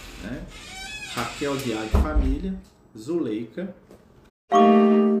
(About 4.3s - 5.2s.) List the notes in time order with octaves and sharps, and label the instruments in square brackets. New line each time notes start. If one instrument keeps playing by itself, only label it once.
[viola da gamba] A3 A#3 D#4 [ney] G4 [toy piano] F5 C#6 D6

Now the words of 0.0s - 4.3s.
né? Raquel Diário Família, Zuleika.